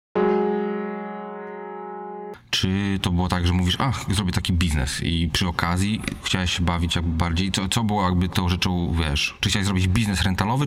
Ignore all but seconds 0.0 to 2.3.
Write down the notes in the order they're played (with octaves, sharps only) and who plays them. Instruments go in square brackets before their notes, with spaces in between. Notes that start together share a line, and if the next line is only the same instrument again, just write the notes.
[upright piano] F#3 G#3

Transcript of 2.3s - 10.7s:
czy to było tak, że mówisz, ach, zrobię taki biznes i przy okazji chciałeś się bawić jakby bardziej, co, co było jakby tą rzeczą, wiesz, czy chciałeś zrobić biznes rentalowy,